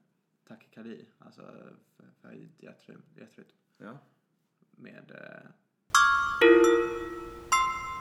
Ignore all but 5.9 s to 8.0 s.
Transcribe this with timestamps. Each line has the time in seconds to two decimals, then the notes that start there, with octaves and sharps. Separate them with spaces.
5.95 C#6 D6 E6 F6 G#6
6.41 E4 F4 A#4
6.64 E6
7.52 C6 E6 C7